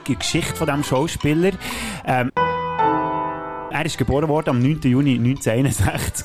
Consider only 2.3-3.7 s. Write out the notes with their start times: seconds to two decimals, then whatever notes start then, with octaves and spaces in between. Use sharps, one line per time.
2.37 E2 B4 B5
2.79 C3 D#3 A4 A5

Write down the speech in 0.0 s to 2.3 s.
in die Geschichte von diesem Schauspieler. Ähm,